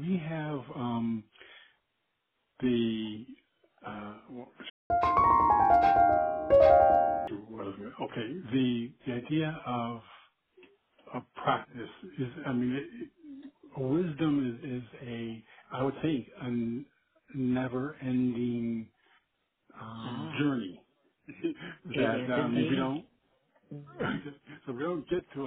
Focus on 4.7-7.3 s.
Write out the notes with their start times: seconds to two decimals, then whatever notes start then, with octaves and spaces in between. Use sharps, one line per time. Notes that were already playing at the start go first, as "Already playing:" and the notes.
4.90 F5
5.03 C6
5.17 C#6
5.24 A#5
5.30 C6
5.40 A#5
5.50 G#5
5.60 G5
5.70 F5
5.83 G5
5.96 F5
6.09 D#5
6.50 C#5
6.60 D#5
6.65 G5
6.70 F5
6.80 G5
6.90 F5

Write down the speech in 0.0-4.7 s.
we have, um, the, uh, what,